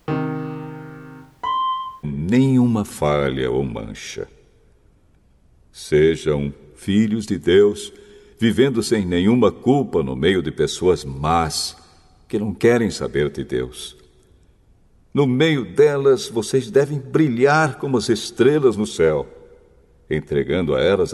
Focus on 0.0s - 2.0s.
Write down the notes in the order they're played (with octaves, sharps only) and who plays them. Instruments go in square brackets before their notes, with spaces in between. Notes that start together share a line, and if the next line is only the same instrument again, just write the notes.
[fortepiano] C3 D#3
[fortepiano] B5 [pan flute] C6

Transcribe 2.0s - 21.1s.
nenhuma falha ou mancha. Sejam filhos de Deus vivendo sem nenhuma culpa no meio de pessoas más que não querem saber de Deus. No meio delas, vocês devem brilhar como as estrelas no céu, entregando a elas